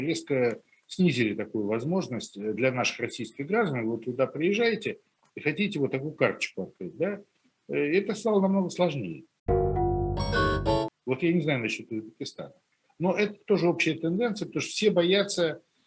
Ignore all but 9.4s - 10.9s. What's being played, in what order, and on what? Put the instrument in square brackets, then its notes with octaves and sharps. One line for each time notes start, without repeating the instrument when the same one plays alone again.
[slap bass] G1 F2 [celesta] F#4 A#4 F5
[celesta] F4 F#5
[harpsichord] C#2 C#6 [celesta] A#5
[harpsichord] D#2 A3 A#3 [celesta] C#6 F#6 G6
[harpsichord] C#3 A3 [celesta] E4 C#5 A5